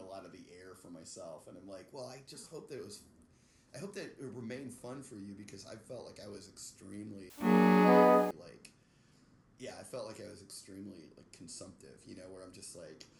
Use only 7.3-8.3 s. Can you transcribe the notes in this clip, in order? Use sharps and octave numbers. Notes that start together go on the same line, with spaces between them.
F#3 A#3 D4 G#4
B3 D#5